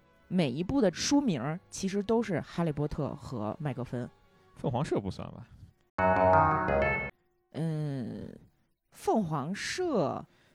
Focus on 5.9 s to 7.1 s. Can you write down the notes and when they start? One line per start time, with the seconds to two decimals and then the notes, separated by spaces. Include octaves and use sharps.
5.98 F#2 F#3 F#4
6.16 F#2
6.33 D#3
6.51 F#3
6.68 C#2 G#4
6.82 A4